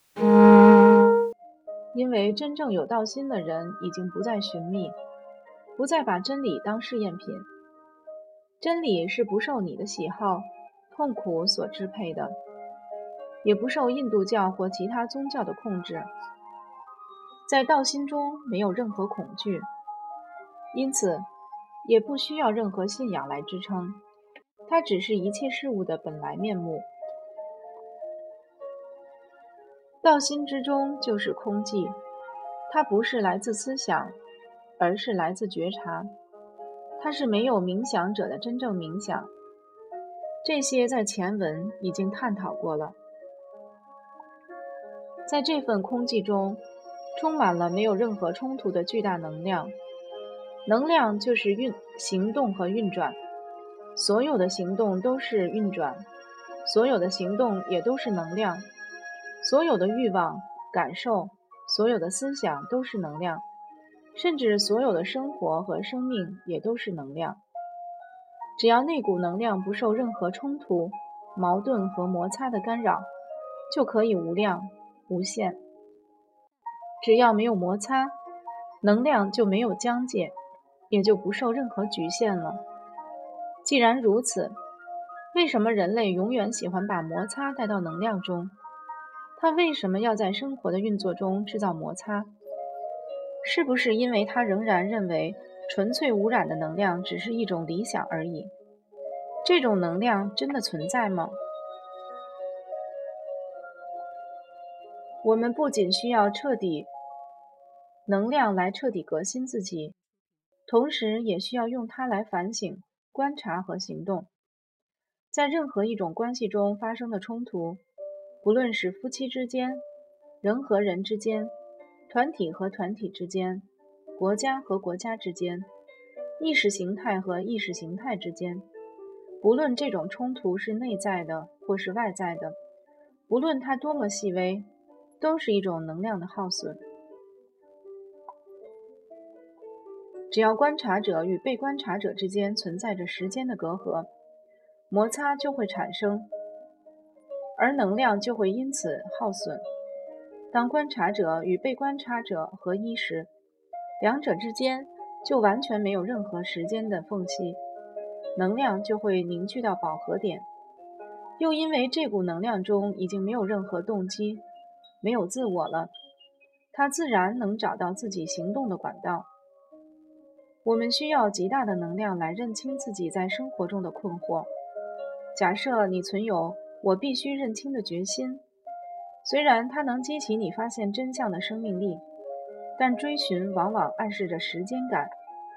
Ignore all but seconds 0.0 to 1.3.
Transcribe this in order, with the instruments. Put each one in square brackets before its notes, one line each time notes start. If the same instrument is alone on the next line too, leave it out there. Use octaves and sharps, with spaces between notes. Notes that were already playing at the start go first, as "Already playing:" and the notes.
[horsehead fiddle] G#3 [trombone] A#4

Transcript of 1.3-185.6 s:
因为真正有道心的人已经不再寻觅，不再把真理当试验品。真理是不受你的喜好、痛苦所支配的，也不受印度教或其他宗教的控制。在道心中没有任何恐惧，因此也不需要任何信仰来支撑。它只是一切事物的本来面目。道心之中就是空寂，它不是来自思想，而是来自觉察。它是没有冥想者的真正冥想。这些在前文已经探讨过了。在这份空寂中。充满了没有任何冲突的巨大能量，能量就是运行动和运转，所有的行动都是运转，所有的行动也都是能量，所有的欲望、感受、所有的思想都是能量，甚至所有的生活和生命也都是能量。只要那股能量不受任何冲突、矛盾和摩擦的干扰，就可以无量无限。只要没有摩擦，能量就没有疆界，也就不受任何局限了。既然如此，为什么人类永远喜欢把摩擦带到能量中？他为什么要在生活的运作中制造摩擦？是不是因为他仍然认为纯粹无染的能量只是一种理想而已？这种能量真的存在吗？我们不仅需要彻底能量来彻底革新自己，同时也需要用它来反省、观察和行动。在任何一种关系中发生的冲突。不论是夫妻之间、人和人之间、团体和团体之间、国家和国家之间、意识形态和意识形态之间，不论这种冲突是内在的或是外在的，不论它多么细微，都是一种能量的耗损。只要观察者与被观察者之间存在着时间的隔阂，摩擦就会产生。而能量就会因此耗损。当观察者与被观察者合一时，两者之间就完全没有任何时间的缝隙，能量就会凝聚到饱和点。又因为这股能量中已经没有任何动机，没有自我了，他自然能找到自己行动的管道。我们需要极大的能量来认清自己在生活中的困惑。假设你存有。我必须认清的决心，虽然它能激起你发现真相的生命力，但追寻往往暗示着时间感。